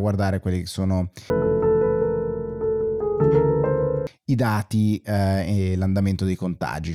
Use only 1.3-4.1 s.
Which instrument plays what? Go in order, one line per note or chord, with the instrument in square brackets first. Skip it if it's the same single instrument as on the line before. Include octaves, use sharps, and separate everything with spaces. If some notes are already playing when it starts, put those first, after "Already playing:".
Already playing: [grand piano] F1 E2 C#3 E3 A4 B4
A4
A4
B4
A#4
A4
A4
G#4
D2 C#3 E3 A4
A#4
B4
C5
B4